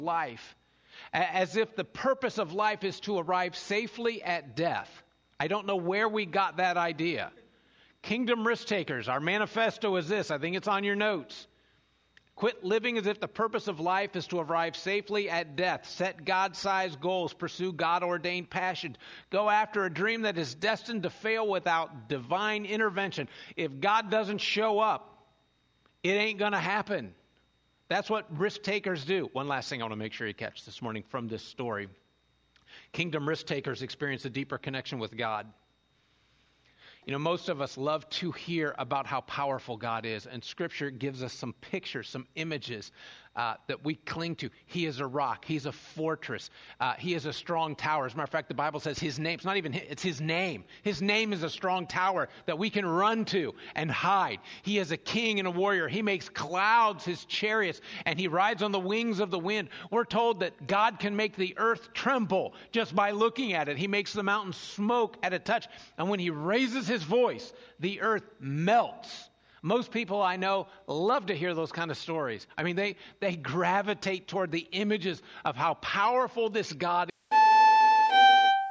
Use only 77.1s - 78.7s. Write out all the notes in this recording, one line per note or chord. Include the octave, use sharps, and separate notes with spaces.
A5
G5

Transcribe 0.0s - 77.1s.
life as if the purpose of life is to arrive safely at death. I don't know where we got that idea. Kingdom risk takers, our manifesto is this. I think it's on your notes. Quit living as if the purpose of life is to arrive safely at death. Set God sized goals. Pursue God ordained passion. Go after a dream that is destined to fail without divine intervention. If God doesn't show up, it ain't going to happen. That's what risk takers do. One last thing I want to make sure you catch this morning from this story. Kingdom risk takers experience a deeper connection with God. You know, most of us love to hear about how powerful God is, and Scripture gives us some pictures, some images uh, that we cling to. He is a rock, He's a fortress, uh, He is a strong tower. As a matter of fact, the Bible says His name, it's not even, it's His name. His name is a strong tower that we can run to and hide. He is a king and a warrior. He makes clouds His chariots, and He rides on the wings of the wind. We're told that God can make the earth tremble just by looking at it. He makes the mountains smoke at a touch, and when He raises His his voice, the earth melts. Most people I know love to hear those kind of stories. I mean, they, they gravitate toward the images of how powerful this God